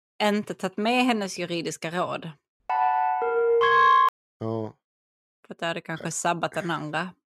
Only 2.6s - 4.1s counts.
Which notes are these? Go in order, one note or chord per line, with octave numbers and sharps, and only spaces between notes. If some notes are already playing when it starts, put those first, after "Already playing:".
F#5 A5 B5
A#4
C6 C#6 G#6